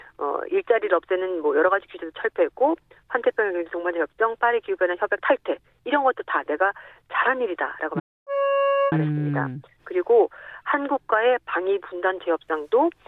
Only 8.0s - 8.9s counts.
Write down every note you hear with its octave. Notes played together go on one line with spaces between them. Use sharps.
C#5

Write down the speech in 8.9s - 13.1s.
말했습니다. 그리고 한국과의 방위 분단 재협상도